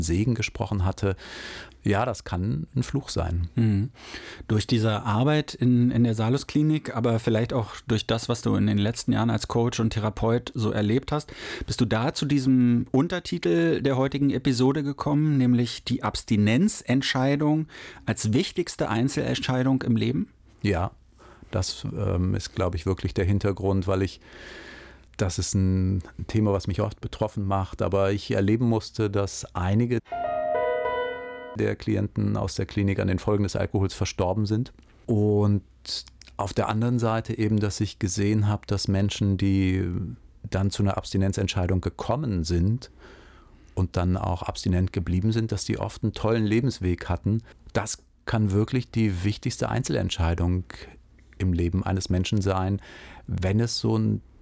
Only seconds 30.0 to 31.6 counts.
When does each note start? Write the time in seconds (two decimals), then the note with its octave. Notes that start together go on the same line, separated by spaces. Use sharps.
30.12 F5
30.24 D#5
30.54 B4
30.85 B4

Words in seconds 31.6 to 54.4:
der Klienten aus der Klinik an den Folgen des Alkohols verstorben sind. Und auf der anderen Seite eben, dass ich gesehen habe, dass Menschen, die dann zu einer Abstinenzentscheidung gekommen sind und dann auch abstinent geblieben sind, dass die oft einen tollen Lebensweg hatten. Das kann wirklich die wichtigste Einzelentscheidung im Leben eines Menschen sein, wenn es so ein